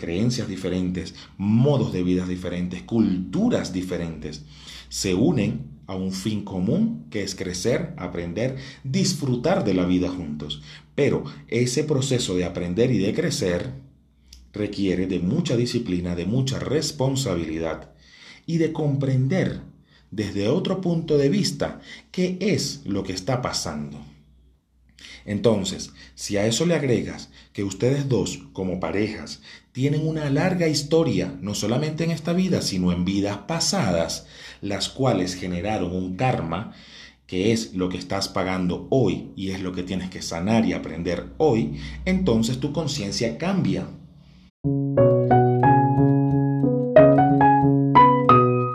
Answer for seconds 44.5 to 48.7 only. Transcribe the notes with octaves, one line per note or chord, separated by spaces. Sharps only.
C#3
B2 C#5
B2 F#5
C#3 G#5
C#3
C#3
B3
C#3 D#5
F#5
C#3
G#5
C#3
B3 B5
B2 D#6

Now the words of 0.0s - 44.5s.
creencias diferentes, modos de vida diferentes, culturas diferentes. Se unen a un fin común que es crecer, aprender, disfrutar de la vida juntos. Pero ese proceso de aprender y de crecer requiere de mucha disciplina, de mucha responsabilidad y de comprender desde otro punto de vista qué es lo que está pasando. Entonces, si a eso le agregas que ustedes dos, como parejas, tienen una larga historia, no solamente en esta vida, sino en vidas pasadas, las cuales generaron un karma, que es lo que estás pagando hoy y es lo que tienes que sanar y aprender hoy, entonces tu conciencia cambia.